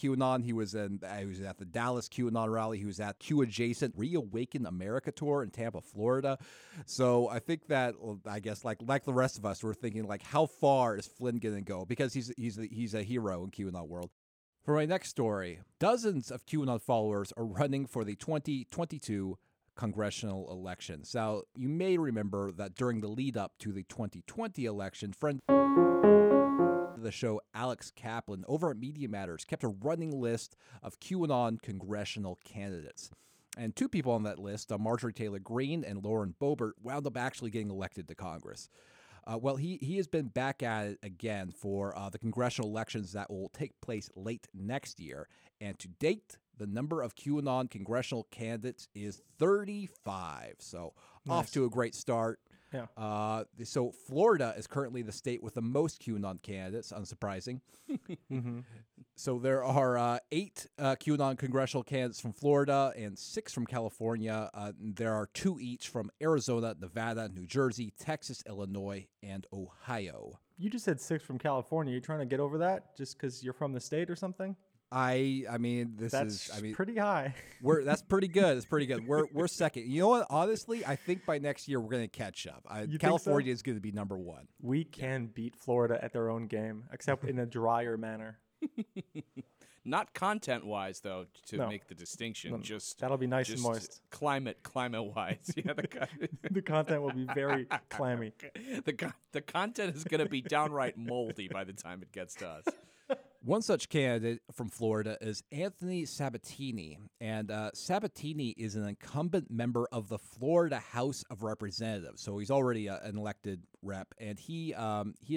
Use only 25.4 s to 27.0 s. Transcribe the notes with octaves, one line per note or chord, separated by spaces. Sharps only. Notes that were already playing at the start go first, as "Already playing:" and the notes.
C#4
F3
G#3
C#4
F3